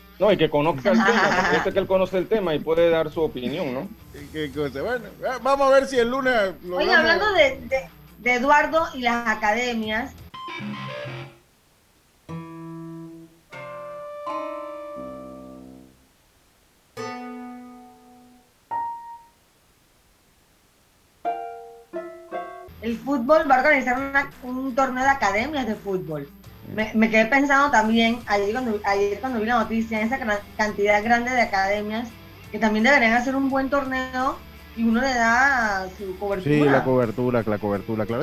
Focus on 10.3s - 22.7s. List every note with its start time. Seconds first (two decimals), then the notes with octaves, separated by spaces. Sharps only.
10.35 C6
10.48 F4 B5
10.60 C3 G#3
10.73 C2 C6
10.88 C5 D5
11.05 C3 F4
12.29 E3
13.52 C3 F3 C5 D5
14.26 D#4 E4 A5 C6
14.96 C2
16.97 B3 A4
18.71 A#5
21.25 A#4 F5 G5
21.93 F4 E5
22.31 F#4 C5 E5 F5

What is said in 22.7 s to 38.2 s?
el fútbol va a organizar una- un torneo de academias de fútbol. Me, me quedé pensando también, ayer cuando, ayer cuando vi la noticia, en esa gran- cantidad grande de academias, que también deberían hacer un buen torneo y uno le da su cobertura. Sí, la cobertura, la cobertura, claro.